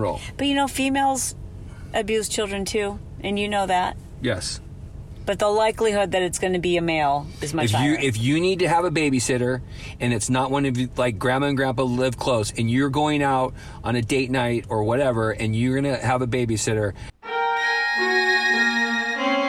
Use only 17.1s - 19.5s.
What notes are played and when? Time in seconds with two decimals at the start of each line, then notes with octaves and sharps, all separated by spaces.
17.24 A#4 G5
17.56 G#5 A#6
17.94 A#3 F#4
18.50 A#3
19.17 C4 C#4